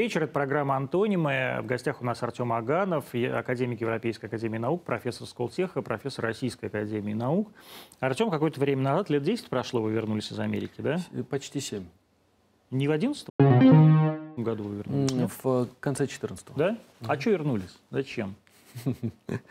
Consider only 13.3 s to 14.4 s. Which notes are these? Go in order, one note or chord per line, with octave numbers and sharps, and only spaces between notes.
C#3
B2
C4
D#3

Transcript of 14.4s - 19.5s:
году вы вернулись? Нет? В конце 14 Да? Mm-hmm. А что вернулись? Зачем?